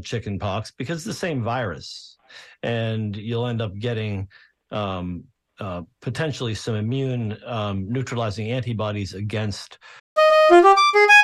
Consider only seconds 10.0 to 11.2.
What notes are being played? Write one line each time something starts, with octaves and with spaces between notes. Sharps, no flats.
D#5
D#5
F4
G4
D6
G#4
G#5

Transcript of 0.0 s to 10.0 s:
chickenpox because it's the same virus, and you'll end up getting um, uh, potentially some immune um, neutralizing antibodies against